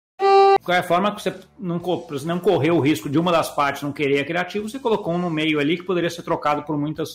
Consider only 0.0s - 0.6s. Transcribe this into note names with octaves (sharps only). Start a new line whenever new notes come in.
G4